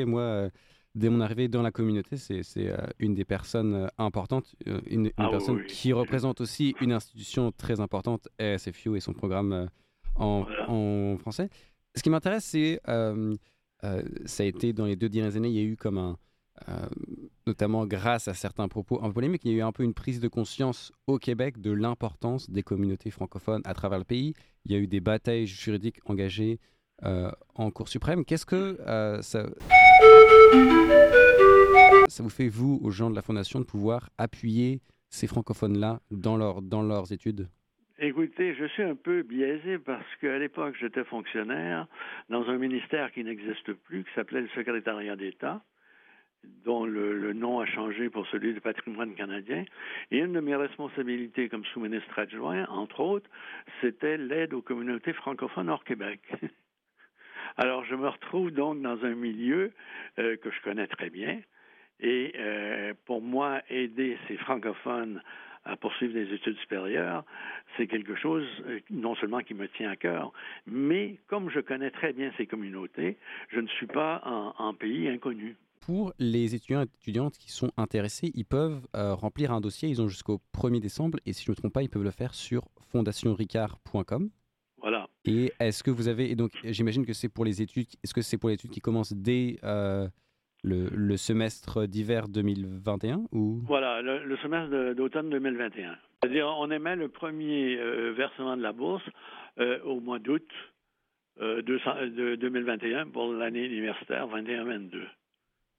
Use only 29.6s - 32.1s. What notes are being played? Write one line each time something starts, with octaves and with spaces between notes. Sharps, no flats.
F#5
A4
A4
C4
E4
D5
B4
G4
F#5
G4